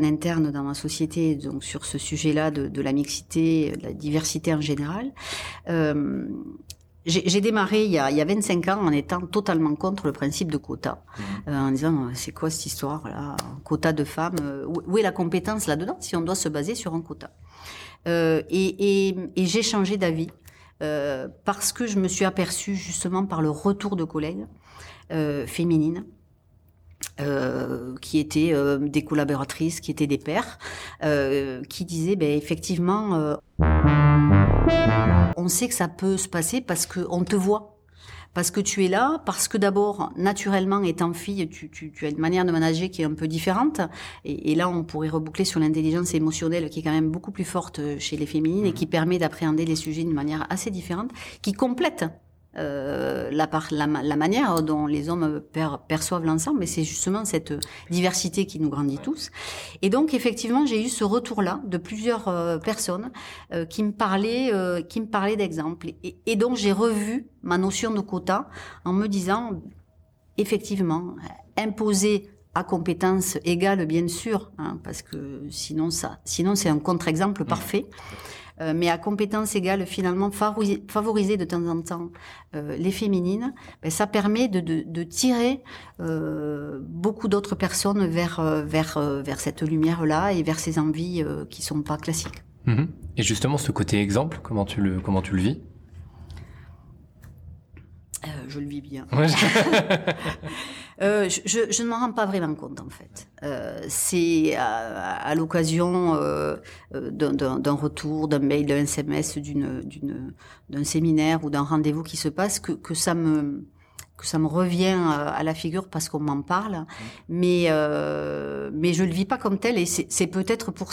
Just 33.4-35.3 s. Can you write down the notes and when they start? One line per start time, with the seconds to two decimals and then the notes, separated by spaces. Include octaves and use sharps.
33.59 D#2
33.84 D3
34.29 G2
34.45 D1
34.66 E4
34.86 A2
35.06 F2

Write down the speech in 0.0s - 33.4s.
interne dans ma société, donc sur ce sujet-là de, de, la mixité, de la diversité en général. Euh, j'ai démarré il y, a, il y a 25 ans en étant totalement contre le principe de quota, mmh. euh, en disant c'est quoi cette histoire là, quota de femmes, où est la compétence là-dedans si on doit se baser sur un quota? Et, et, et j'ai changé d'avis euh, parce que je me suis aperçue justement par le retour de collègues euh, féminines. Euh, qui étaient euh, des collaboratrices, qui étaient des pères, euh, qui disaient ben, effectivement,